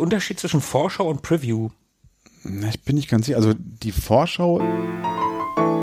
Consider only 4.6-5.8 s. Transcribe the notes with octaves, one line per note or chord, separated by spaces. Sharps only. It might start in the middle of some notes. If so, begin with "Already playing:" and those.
Already playing: A2 F3 A3 A5
A#5
C6
B5
C6
E3 A3 D4 C#6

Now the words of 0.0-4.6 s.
Unterschied zwischen Vorschau und Preview? Ich bin nicht ganz sicher. Also die Vorschau